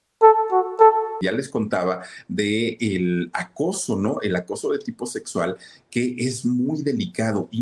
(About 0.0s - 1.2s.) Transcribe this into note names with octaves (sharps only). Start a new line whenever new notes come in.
A4
F#4
A4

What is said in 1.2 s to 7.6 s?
ya les contaba de acoso, ¿no? El acoso de tipo sexual que es muy delicado y